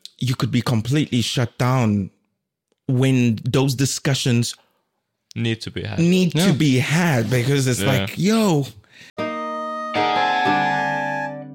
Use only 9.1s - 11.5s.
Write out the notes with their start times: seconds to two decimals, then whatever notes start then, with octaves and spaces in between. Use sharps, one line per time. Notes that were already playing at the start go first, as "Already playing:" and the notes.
9.18 A#3 D#4 D#5
9.95 D#4 G#4 A#4 D5 F#5
10.16 C4 G#5 A5
10.45 D3 G3 D4